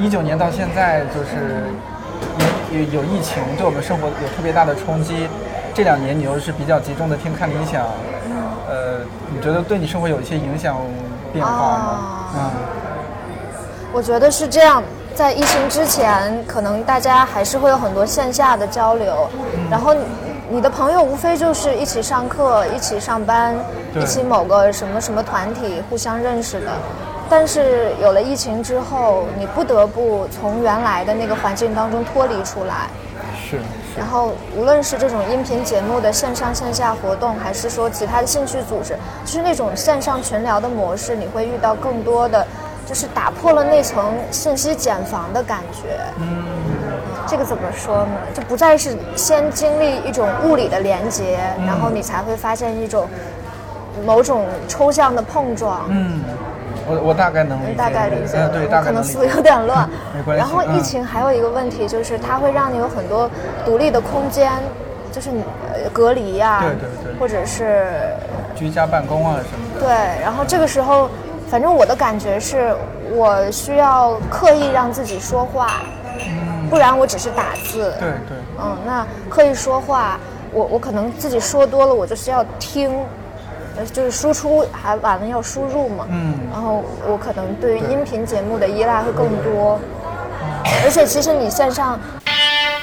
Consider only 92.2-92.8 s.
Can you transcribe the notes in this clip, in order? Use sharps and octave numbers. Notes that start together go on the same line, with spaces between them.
D4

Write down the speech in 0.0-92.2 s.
一九年到现在，就是有有有疫情，对我们生活有特别大的冲击。这两年你又是比较集中的听看理想，嗯呃，你觉得对你生活有一些影响变化吗？啊嗯，我觉得是这样，在疫情之前，可能大家还是会有很多线下的交流，然后你你的朋友无非就是一起上课、一起上班、一起某个什么什么团体互相认识的。但是有了疫情之后，你不得不从原来的那个环境当中脱离出来，是然后无论是这种音频节目的线上线下活动，还是说其他的兴趣组织，就是那种线上群聊的模式，你会遇到更多的，就是打破了那层信息茧房的感觉。嗯，这个怎么说呢？就不再是先经历一种物理的连接，然后你才会发现一种某种抽象的碰撞。嗯，我我大概能理解，大概理解对，大概可能思路有点乱 没关系然后疫嗯情还有一个问题就是，它会让你有很多独立的空间，就是你呃隔离呀、对对对或者是居家办公啊什么的。对。然后这个时候，反正我的感觉是，我需要刻意让自己说话，不然我只是打字。对对，嗯，那刻意说话，我我可能自己说多了，我就是要听，呃就是输出还完了要输入嘛。嗯然后我可能对于音频节目的依赖会更多，而且其实你线上